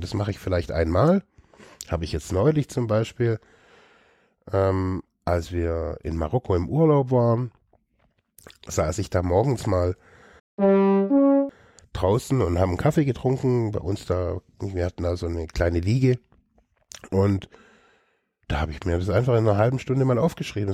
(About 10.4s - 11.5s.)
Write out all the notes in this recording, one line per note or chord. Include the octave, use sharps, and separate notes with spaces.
G3
C#4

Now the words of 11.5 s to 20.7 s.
draußen und haben Kaffee getrunken. Bei uns da, wir hatten da so eine kleine Liege und da habe ich mir das einfach in einer halben Stunde mal aufgeschrieben.